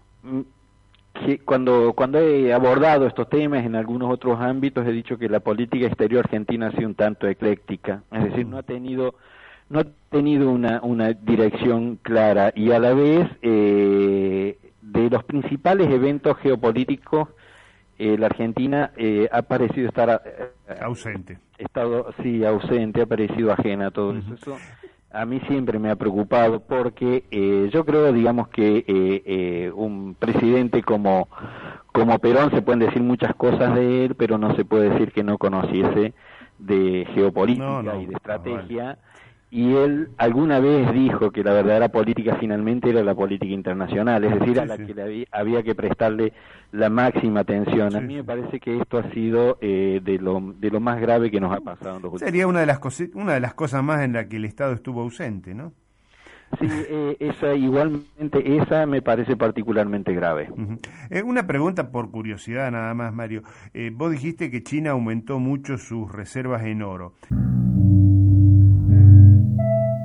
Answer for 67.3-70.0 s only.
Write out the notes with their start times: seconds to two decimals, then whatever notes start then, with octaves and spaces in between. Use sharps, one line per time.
67.31 B1 G3 B3
67.74 G2
68.27 B1 D4
68.66 G1
68.88 B2 G#3
69.58 E5